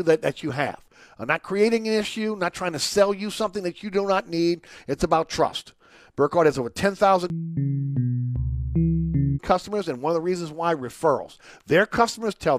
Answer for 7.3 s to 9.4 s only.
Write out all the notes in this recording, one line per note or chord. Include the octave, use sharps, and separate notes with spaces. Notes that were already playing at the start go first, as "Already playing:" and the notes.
Already playing: E3
C#3
B2
C#2
E3
C#3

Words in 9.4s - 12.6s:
customers, and one of the reasons why referrals. Their customers tell